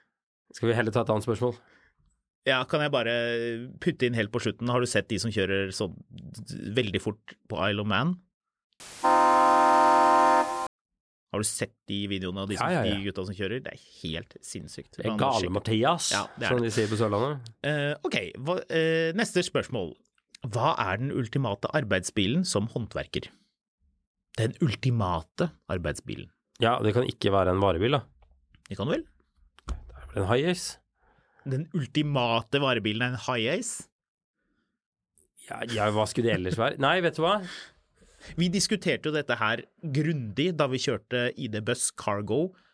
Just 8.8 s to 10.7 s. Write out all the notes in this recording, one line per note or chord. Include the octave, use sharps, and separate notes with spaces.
C4 D#4 F4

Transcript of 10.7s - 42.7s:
Har du sett de videoene av de, som, Ja, ja, ja. de gutta som kjører? Det er helt sinnssykt. Det er Gale-Mathias, Ja, det er som de sier på Sørlandet. Uh, ok, hva, uh, neste spørsmål. Hva er den ultimate arbeidsbilen som håndverker? Den ultimate arbeidsbilen. Ja, det kan ikke være en varebil, da. Det kan vel? Det er vel en high-ace? Den ultimate varebilen er en high-ace? Ja, ja, hva skulle det ellers være? Nei, vet du hva? Vi diskuterte jo dette her grundig da vi kjørte ID Buss Cargo